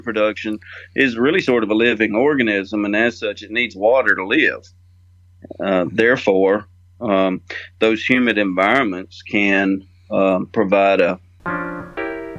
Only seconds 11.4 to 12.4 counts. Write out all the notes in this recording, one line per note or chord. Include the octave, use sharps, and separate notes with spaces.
F3 C#4 D4
E4 G4 A#4 C#5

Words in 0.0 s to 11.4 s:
production is really sort of a living organism, and as such, it needs water to live. Uh, therefore, um, those humid environments can um, provide a